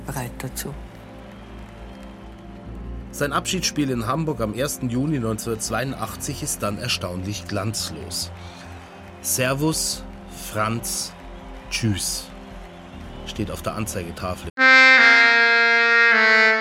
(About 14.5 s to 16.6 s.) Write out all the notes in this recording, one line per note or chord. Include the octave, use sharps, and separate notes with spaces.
C4
A#3
A3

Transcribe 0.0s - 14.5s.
bereit dazu. Sein Abschiedsspiel in Hamburg am 1. Juni 1982 ist dann erstaunlich glanzlos. Servus, Franz, Tschüss steht auf der Anzeigetafel